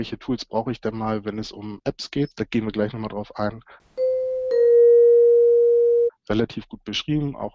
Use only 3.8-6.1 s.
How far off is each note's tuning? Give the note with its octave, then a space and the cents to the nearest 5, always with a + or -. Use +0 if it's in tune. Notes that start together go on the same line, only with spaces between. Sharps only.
C5 -25
A#4 +25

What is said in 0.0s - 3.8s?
welche Tools brauche ich denn mal, wenn es um Apps geht? Da gehen wir gleich nochmal drauf ein.